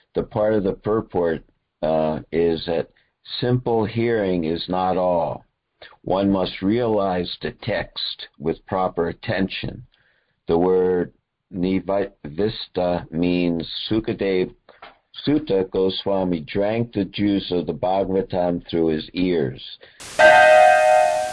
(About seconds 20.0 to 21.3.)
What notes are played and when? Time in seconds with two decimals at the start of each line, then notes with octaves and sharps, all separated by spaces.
20.19 D#5 F5 F#5 A5 G6 B6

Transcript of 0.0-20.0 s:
the part of the purport uh, is that simple hearing is not all. One must realize the text with proper attention. The word nivista means Sukadev Suta Goswami drank the juice of the Bhagavatam through his ears.